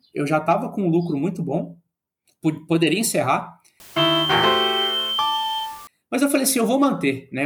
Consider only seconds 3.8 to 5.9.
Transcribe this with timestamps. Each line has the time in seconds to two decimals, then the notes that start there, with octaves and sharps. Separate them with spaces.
3.97 D#2 E4 G7
4.29 A1 E2 A#2 G4
4.43 A3 F#4 C5
5.19 A5 D6